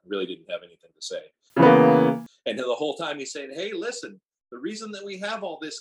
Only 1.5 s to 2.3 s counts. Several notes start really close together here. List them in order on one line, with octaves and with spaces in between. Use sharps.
C#3 E3 B3 A#3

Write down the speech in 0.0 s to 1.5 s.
Really didn't have anything to say.